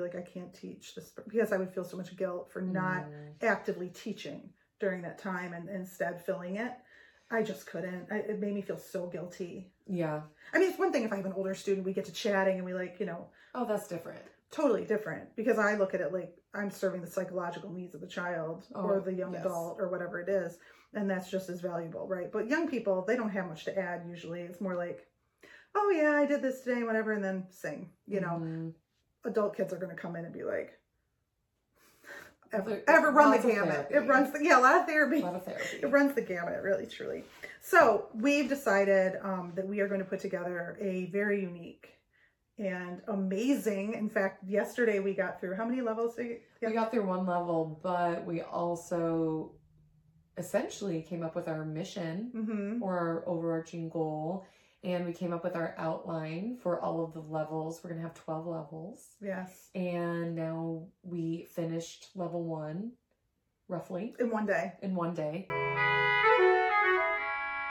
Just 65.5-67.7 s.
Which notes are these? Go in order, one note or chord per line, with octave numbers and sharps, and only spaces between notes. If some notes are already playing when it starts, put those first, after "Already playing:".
Already playing: E2 C#3 E3 E4
G#4 B4
A4
B4
F#4 A4
G#4
F#4
E4 G#4
C#4 E4